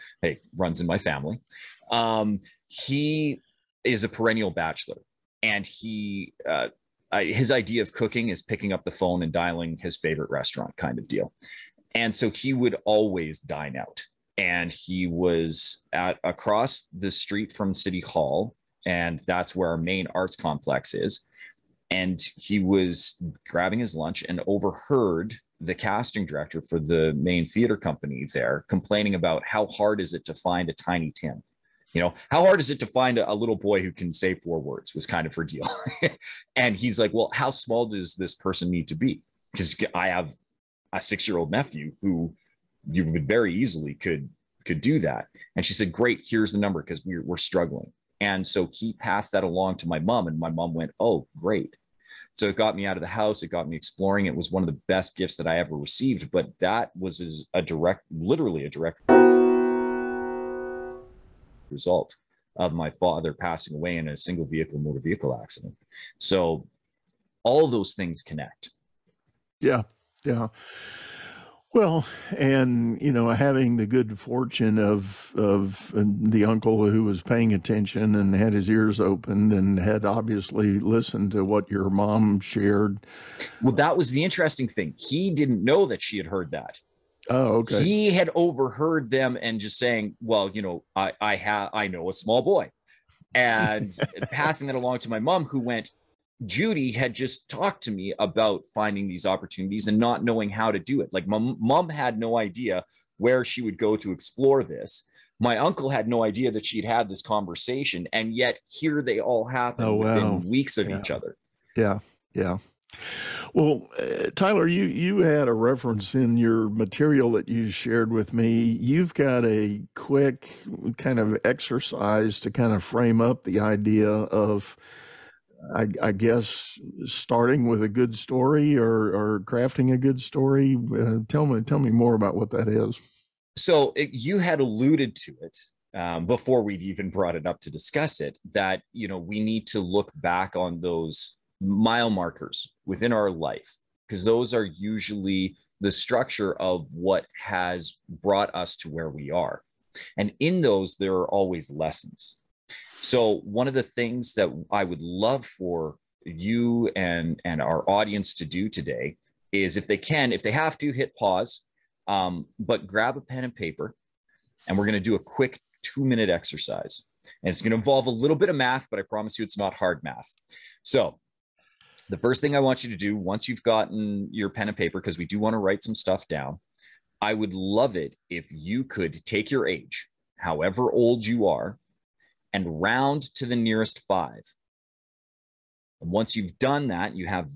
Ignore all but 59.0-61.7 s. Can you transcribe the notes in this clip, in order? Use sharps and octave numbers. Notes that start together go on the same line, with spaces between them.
B3 E4 F#4 A#4 C5 G5